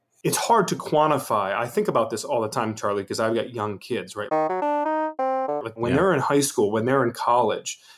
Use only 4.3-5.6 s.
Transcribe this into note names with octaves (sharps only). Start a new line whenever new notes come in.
D#3
F#3
D4
D#4
C4
D3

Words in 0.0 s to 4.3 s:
It's hard to quantify. I think about this all the time, Charlie, because I've got young kids, right?